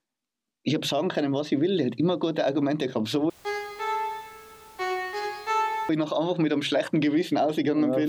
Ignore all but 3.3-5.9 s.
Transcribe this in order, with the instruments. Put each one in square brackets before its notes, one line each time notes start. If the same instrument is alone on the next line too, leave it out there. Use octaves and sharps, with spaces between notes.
[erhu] G#4
A4
F#4
G#4
A4